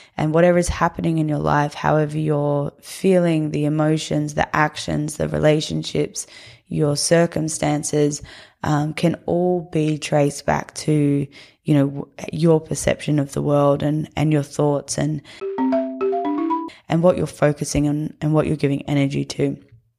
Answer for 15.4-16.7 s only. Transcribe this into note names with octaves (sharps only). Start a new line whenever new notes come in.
G4
C4
E5
G4
F5
D4
E4
B5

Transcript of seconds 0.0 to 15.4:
and whatever is happening in your life, however you're feeling, the emotions, the actions, the relationships, your circumstances, um, can all be traced back to, you know, your perception of the world and, and your thoughts and,